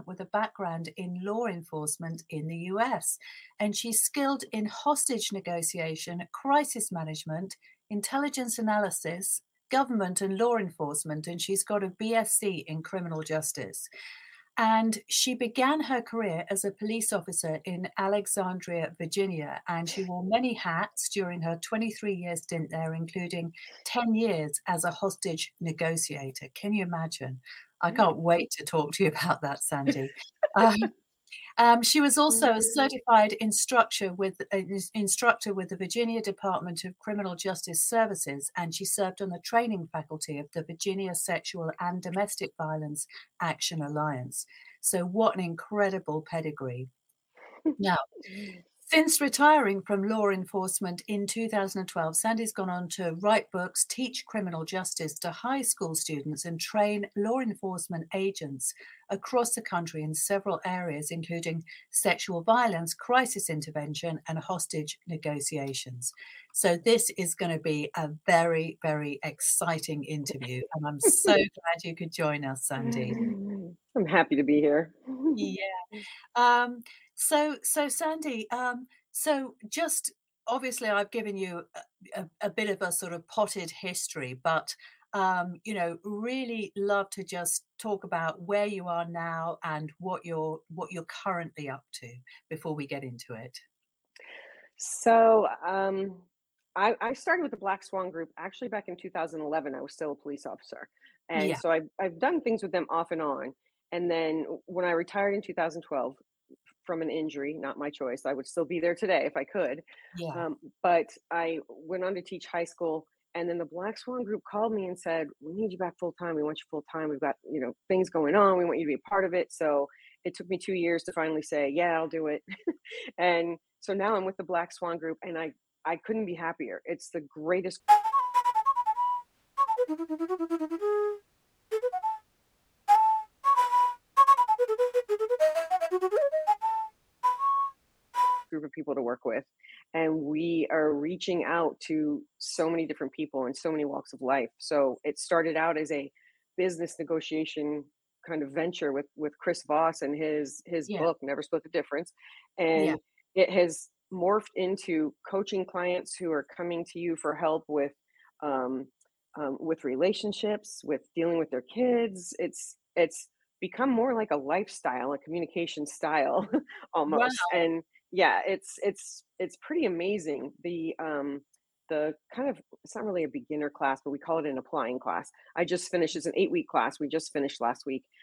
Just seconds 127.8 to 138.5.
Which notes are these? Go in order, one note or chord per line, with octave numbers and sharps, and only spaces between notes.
G#5
A5
C#6
B5
B5
B5
A5
C#6
B5
A5
B5
C#6
A5
B4
D#4
E4
D#4
E4
F#4
E4
E4
D#4
E4
G#4
A4
B4
F#5
A5
G#5
A5
C#6
B5
B5
C#6
C#6
B5
A5
B4
A4
B4
B4
G#4
A4
B4
D#5
E5
F#5
E5
F#4
F#4
G#4
D#5
C#5
D#5
G#5
A5
B5
C#6
B5